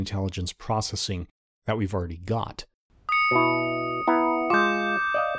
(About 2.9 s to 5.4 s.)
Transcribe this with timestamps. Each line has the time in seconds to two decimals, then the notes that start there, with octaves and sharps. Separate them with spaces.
3.09 D#6 C#7
3.31 B2 E4
4.07 B3 E4 A#5
4.50 G#3 F4 D6 G6
5.14 D5 D#5 F5